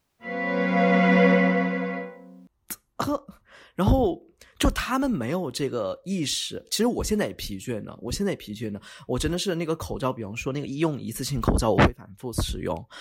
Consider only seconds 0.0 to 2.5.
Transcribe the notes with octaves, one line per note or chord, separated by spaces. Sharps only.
F#3 A#3 C4 B4 C#5 F5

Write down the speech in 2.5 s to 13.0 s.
呵，然后。就他们没有这个意识，其实我现在也疲倦了，我现在也疲倦了。我真的是那个口罩，比方说那个医用一次性口罩，我会反复使用。